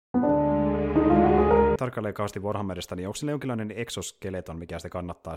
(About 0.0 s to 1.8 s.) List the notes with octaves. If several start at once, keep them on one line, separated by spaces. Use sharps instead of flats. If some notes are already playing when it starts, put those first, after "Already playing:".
B3
D2 D3 G#3 D4
D#4
F4
F#4
G#4
A#4